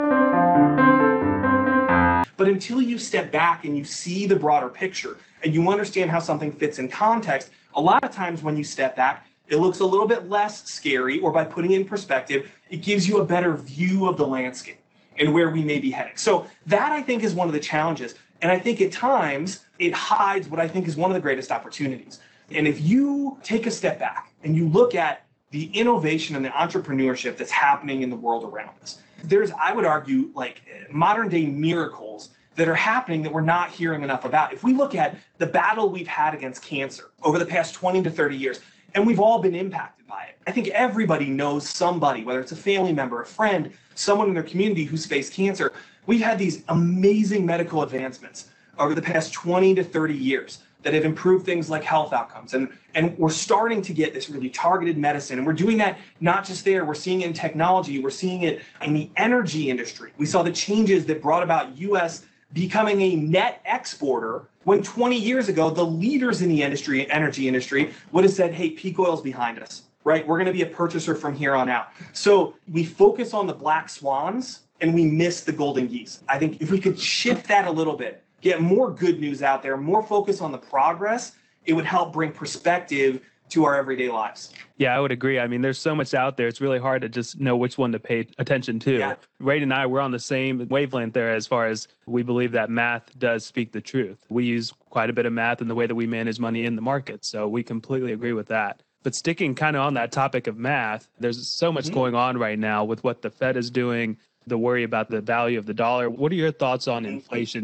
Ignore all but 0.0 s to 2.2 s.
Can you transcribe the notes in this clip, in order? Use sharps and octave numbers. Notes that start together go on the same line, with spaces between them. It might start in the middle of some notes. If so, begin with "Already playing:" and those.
Already playing: D4
C4
F3
D3
C4
A4
G2
C4
C4
F2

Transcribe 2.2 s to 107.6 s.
But until you step back and you see the broader picture and you understand how something fits in context, a lot of times when you step back, it looks a little bit less scary, or by putting in perspective, it gives you a better view of the landscape and where we may be heading. So, that I think is one of the challenges. And I think at times it hides what I think is one of the greatest opportunities. And if you take a step back and you look at the innovation and the entrepreneurship that's happening in the world around us, there's, I would argue, like modern day miracles that are happening that we're not hearing enough about. If we look at the battle we've had against cancer over the past 20 to 30 years, and we've all been impacted by it. I think everybody knows somebody, whether it's a family member, a friend, someone in their community who's faced cancer. We've had these amazing medical advancements over the past 20 to 30 years that have improved things like health outcomes. And, and we're starting to get this really targeted medicine. And we're doing that not just there, we're seeing it in technology, we're seeing it in the energy industry. We saw the changes that brought about US becoming a net exporter when 20 years ago, the leaders in the industry, energy industry, would have said, hey, peak oil's behind us, right? We're going to be a purchaser from here on out. So we focus on the black swans and we miss the golden geese. I think if we could shift that a little bit, get more good news out there, more focus on the progress, it would help bring perspective to our everyday lives. Yeah, I would agree. I mean, there's so much out there. It's really hard to just know which one to pay attention to. Yeah. Ray and I, we're on the same wavelength there as far as we believe that math does speak the truth. We use quite a bit of math in the way that we manage money in the market. So we completely agree with that. But sticking kind of on that topic of math, there's so much mm-hmm. going on right now with what the Fed is doing, the worry about the value of the dollar. What are your thoughts on inflation?